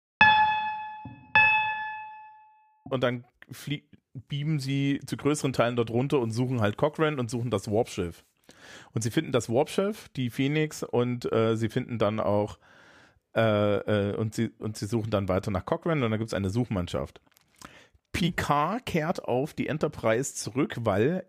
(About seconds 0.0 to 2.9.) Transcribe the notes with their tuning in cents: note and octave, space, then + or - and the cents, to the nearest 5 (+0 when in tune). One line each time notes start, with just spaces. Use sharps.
A5 -45
A5 -35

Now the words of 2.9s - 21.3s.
und dann flie beamen sie zu größeren Teilen dort runter und suchen halt Cochrane und suchen das Warpschiff. Und sie finden das Warpschiff, die Phoenix, und äh, sie finden dann auch äh, äh, und sie und sie suchen dann weiter nach Cochrane und dann gibt es eine Suchmannschaft. Picard kehrt auf die Enterprise zurück, weil